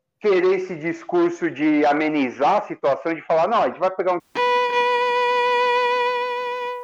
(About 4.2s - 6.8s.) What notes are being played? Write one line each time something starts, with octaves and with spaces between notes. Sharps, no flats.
B4
B4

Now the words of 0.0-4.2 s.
querer esse discurso de amenizar a situação, de falar, não, a gente vai pegar um